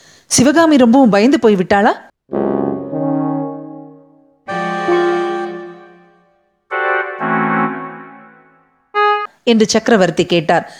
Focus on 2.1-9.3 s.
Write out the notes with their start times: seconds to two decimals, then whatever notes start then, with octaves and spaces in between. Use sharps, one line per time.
2.32 C#2 F#2 C3
2.92 D#3 C#4
4.48 F3 G#3 F#4 D5 G5
4.88 F4 C#6
6.71 F#4 G4 A4 C5 D5 F#5
7.20 E3 A3 C4 C#4 F#4
8.95 G#4